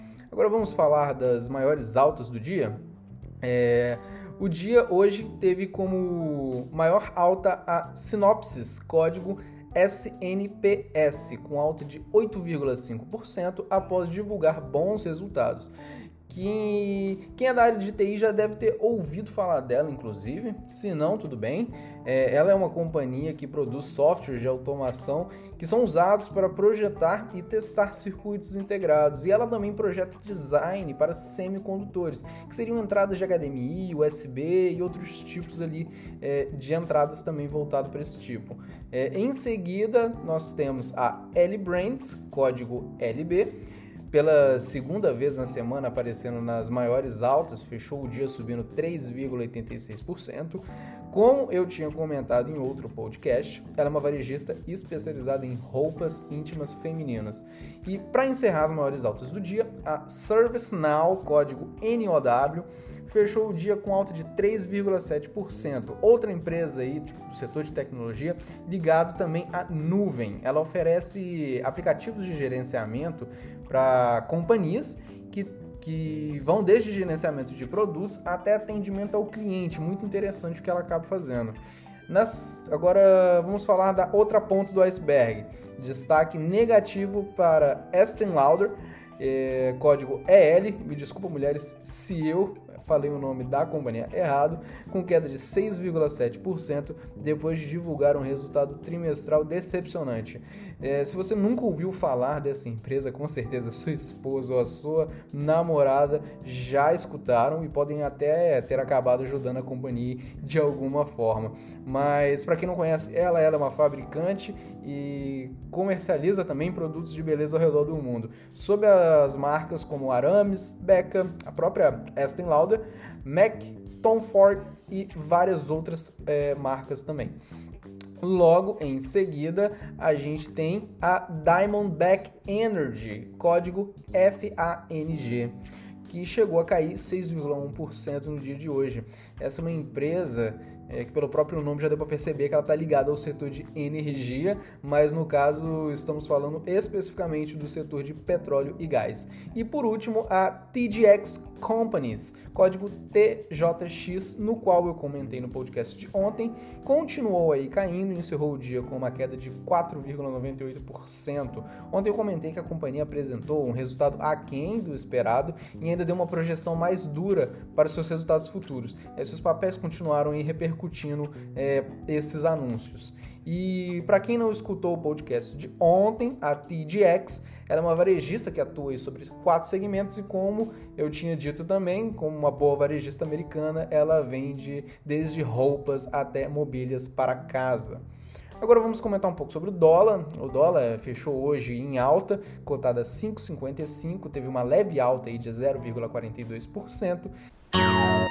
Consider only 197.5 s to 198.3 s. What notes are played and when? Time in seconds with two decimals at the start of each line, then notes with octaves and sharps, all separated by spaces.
197.74 F#2 A2 F#3 A#5